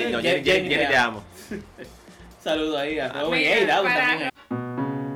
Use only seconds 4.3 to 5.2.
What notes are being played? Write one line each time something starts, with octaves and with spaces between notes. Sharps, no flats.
B2
C#3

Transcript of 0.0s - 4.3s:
Jenny, Jenny, Jenny, Jenny, te amo. saludo ahí a Robin. Mira, Ey, Darwin para también.